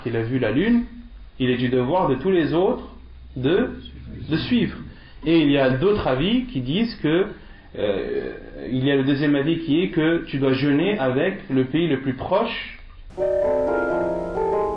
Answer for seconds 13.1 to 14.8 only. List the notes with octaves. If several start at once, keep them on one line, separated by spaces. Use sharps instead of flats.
F#3 D5 D#5
C4 A4 B5
E4 F4 G#4 A#4
F3 E4 D#5 E5
G4 A4
G#3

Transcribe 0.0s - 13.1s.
qu'il a vu la lune, il est du devoir de tous les autres de, de suivre. Et il y a d'autres avis qui disent que euh, il y a le deuxième avis qui est que tu dois jeûner avec le pays le plus proche